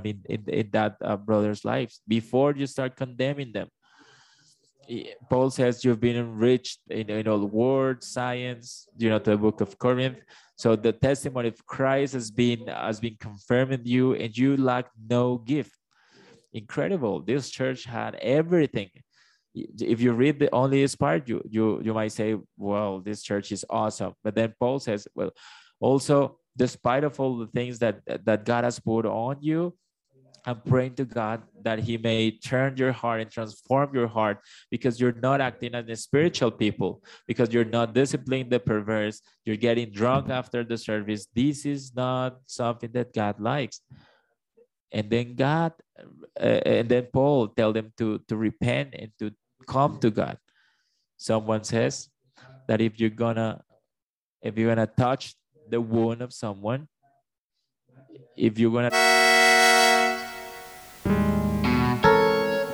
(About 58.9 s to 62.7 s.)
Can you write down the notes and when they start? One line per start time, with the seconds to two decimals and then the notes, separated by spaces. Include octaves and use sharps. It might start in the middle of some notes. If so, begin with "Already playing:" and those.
58.92 A#3 F#4 E5
61.05 D#2 A2 G3 G#3
61.65 B2
62.04 E3 G#3 C4 A4 A#4 C#5 G#6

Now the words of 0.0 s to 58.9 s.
in in, in that uh, brother's lives before you start condemning them paul says you've been enriched in you know word science you know the book of corinth. So the testimony of christ has been has been confirmed in you and you lack no gift. Incredible. This church had everything. If you read the only this part, you you you might say, well, this church is awesome. But then Paul says, well, also despite of all the things that that God has put on you, I'm praying to God that He may turn your heart and transform your heart because you're not acting as a spiritual people, because you're not disciplining the perverse, you're getting drunk after the service. This is not something that God likes and then god uh, and then paul tell them to to repent and to come to god someone says that if you're gonna if you're gonna touch the wound of someone if you're gonna